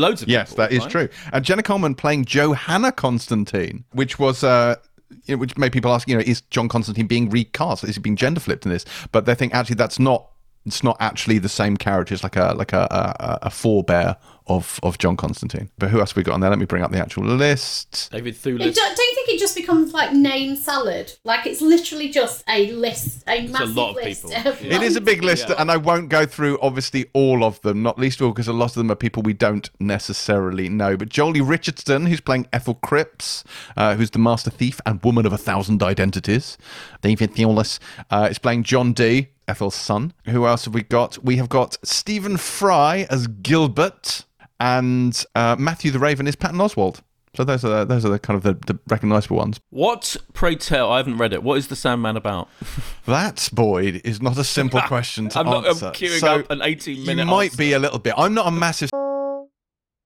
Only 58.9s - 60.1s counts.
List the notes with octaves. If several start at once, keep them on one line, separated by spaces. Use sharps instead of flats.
C#4